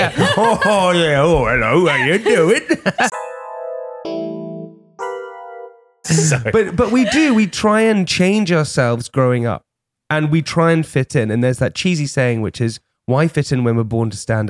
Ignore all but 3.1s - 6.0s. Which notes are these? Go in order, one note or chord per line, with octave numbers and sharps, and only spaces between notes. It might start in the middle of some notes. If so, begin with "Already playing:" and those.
B4 C5 D#5 E5 G#5 A5
E3 G3 A3 E4
G4 A#4 B4 F5 B5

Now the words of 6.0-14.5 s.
but but we do. We try and change ourselves growing up, and we try and fit in. And there's that cheesy saying, which is, "Why fit in when we're born to stand